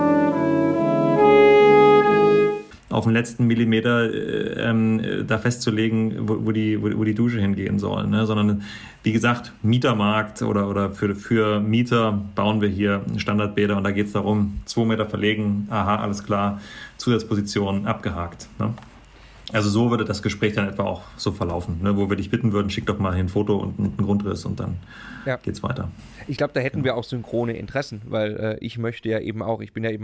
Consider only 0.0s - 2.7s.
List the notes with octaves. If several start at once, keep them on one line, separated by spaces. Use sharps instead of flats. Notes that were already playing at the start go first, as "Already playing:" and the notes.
Already playing: F#2 E3 G#3 C#4 D4
F#2 D3 A3 C#4 E4
E2 D3 G#3 C#4 E4
D2 D3 A3 C#4 G#4
D2 D3 G#3 B3
G#1 G#2 E3 A3 G#4